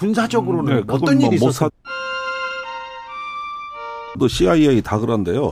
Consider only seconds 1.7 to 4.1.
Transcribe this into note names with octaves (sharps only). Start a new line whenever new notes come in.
C5 F6
C5 A#5
D6
A#4 D5